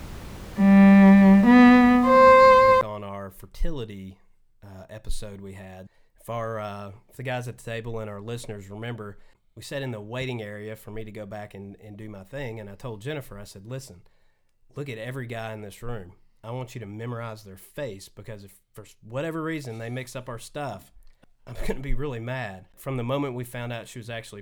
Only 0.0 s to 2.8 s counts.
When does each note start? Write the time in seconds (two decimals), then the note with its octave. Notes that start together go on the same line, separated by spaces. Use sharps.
0.61 G3
1.47 B3
2.07 C5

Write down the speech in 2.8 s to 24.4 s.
on our fertility uh, episode we had. If our uh, if the guys at the table and our listeners remember, we sat in the waiting area for me to go back and, and do my thing, and I told Jennifer, I said, "Listen, look at every guy in this room. I want you to memorize their face because if for whatever reason they mix up our stuff, I'm going to be really mad." From the moment we found out she was actually